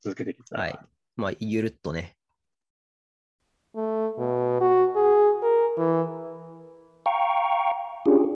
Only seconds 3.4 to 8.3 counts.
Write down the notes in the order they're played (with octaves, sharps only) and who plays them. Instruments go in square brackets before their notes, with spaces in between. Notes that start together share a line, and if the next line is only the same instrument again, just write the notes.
[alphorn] A3
B2
F#4
G#4
A#4
E3
[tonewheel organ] F5 G5 A#5 C#6
C#4 D4 F4 G4 G#4